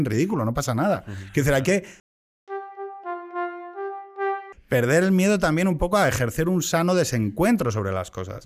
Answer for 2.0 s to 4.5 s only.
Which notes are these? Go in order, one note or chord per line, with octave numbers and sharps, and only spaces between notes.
G4
G4
F4
F4
G4
G4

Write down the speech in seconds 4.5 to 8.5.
perder el miedo también un poco a ejercer un sano desencuentro sobre las cosas.